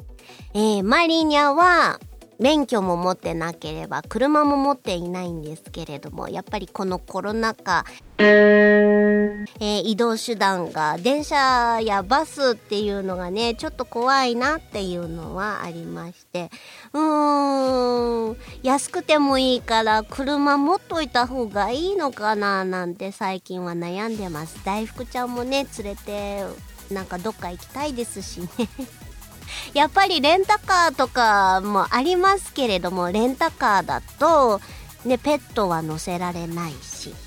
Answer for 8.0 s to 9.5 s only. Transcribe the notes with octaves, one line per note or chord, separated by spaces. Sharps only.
G#3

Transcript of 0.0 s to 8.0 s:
えー、マリニャは、免許も持ってなければ車も持っていないんですけれどもやっぱりこのコロナ禍、